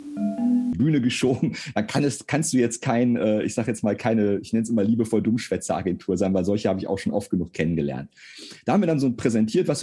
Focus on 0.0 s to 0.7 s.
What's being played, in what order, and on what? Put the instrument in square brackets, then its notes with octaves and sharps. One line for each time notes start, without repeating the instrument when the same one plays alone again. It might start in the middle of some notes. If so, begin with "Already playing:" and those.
Already playing: [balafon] D4
G#3
B3